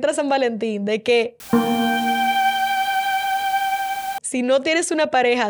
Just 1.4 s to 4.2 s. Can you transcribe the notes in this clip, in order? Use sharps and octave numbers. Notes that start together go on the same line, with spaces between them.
A#3 G5